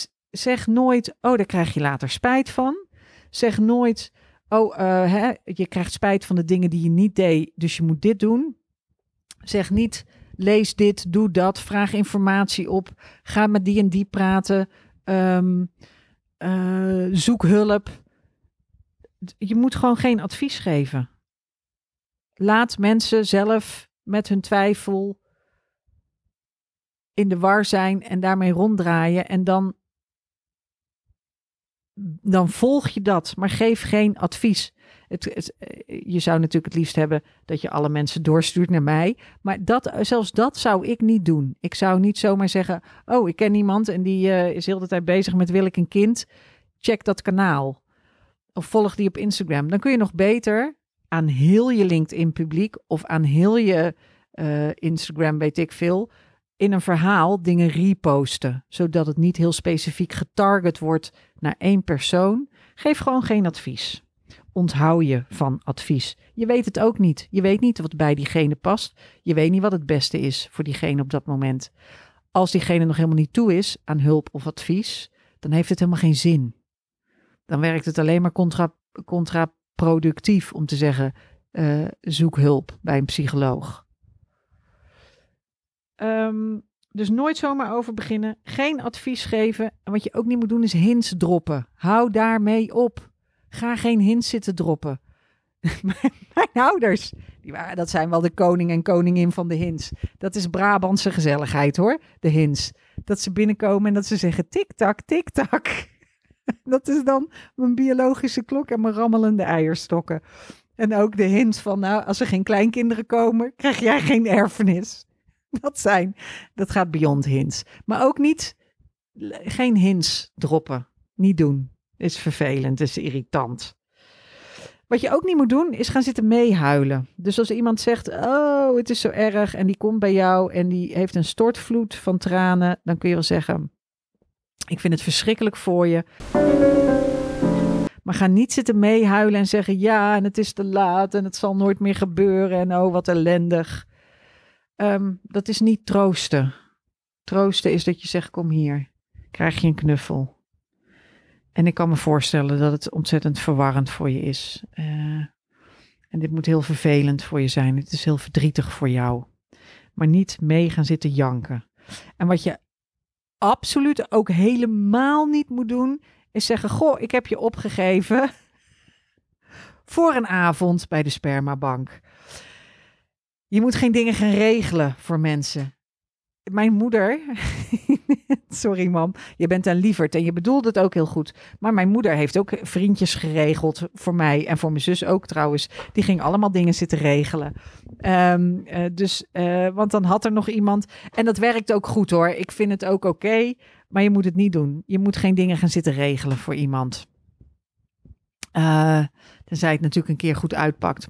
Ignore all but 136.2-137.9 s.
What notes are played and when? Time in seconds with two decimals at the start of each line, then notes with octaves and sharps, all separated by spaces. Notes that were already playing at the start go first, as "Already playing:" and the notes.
136.34 D3 G3 C4 D4 E4 D5
136.47 C#4 C#5
136.61 C#4 C#5
136.74 C#4 C#5
136.88 C4 C5
137.42 C#3 F3 A3 D4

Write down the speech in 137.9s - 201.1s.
maar ga niet zitten meehuilen en zeggen, ja, en het is te laat en het zal nooit meer gebeuren en oh, wat ellendig. Um, dat is niet troosten. Troosten is dat je zegt: Kom hier, krijg je een knuffel. En ik kan me voorstellen dat het ontzettend verwarrend voor je is. Uh, en dit moet heel vervelend voor je zijn. Het is heel verdrietig voor jou. Maar niet mee gaan zitten janken. En wat je absoluut ook helemaal niet moet doen, is zeggen: Goh, ik heb je opgegeven voor een avond bij de spermabank. Je moet geen dingen gaan regelen voor mensen. mijn moeder, sorry mam, je bent een lieverd en je bedoelt het ook heel goed. Maar mijn moeder heeft ook vriendjes geregeld voor mij en voor mijn zus ook trouwens. Die ging allemaal dingen zitten regelen. Ehm, eh, dus, uh, want dan had er nog iemand. En dat werkt ook goed hoor. Ik vind het ook oké, maar je moet het niet doen. Je moet geen dingen gaan zitten regelen voor iemand. Uh, tenzij het natuurlijk een keer goed uitpakt.